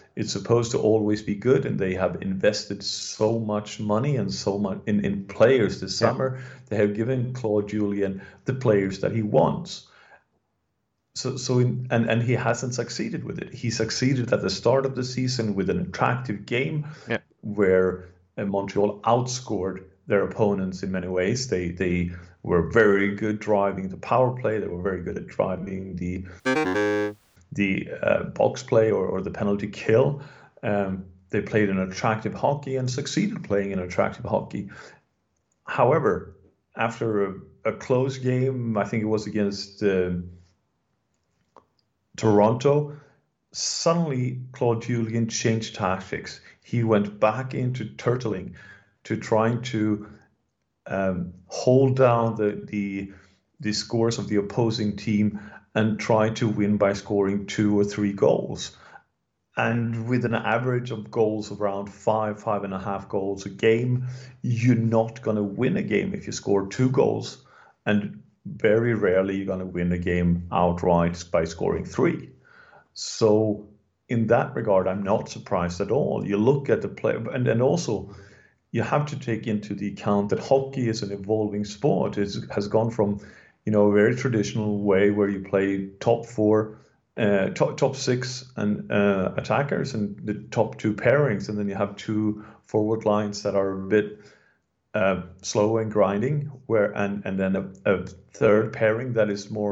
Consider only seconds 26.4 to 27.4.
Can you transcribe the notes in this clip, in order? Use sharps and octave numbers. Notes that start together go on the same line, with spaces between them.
C3
D#3
F#2
G#2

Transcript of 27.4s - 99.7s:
the uh, box play or, or the penalty kill. Um, they played an attractive hockey and succeeded playing an attractive hockey. however, after a, a, close game, I think it was against uh, Toronto, suddenly Claude Julien changed tactics. He went back into turtling to trying to um, hold down the, the the scores of the opposing team and try to win by scoring two or three goals. And with an average of goals of around five, five and a half goals a game, you're not going to win a game if you score two goals. And very rarely you're going to win a game outright by scoring three. So, in that regard, I'm not surprised at all. You look at the play, and, and also you have to take into the account that hockey is an evolving sport. It has gone from, you know, a very traditional way where you play top four uh, top, top six and uh, attackers and the top two pairings, and then you have two forward lines that are a bit uh, slow and grinding, where and and then a, a, third pairing that is more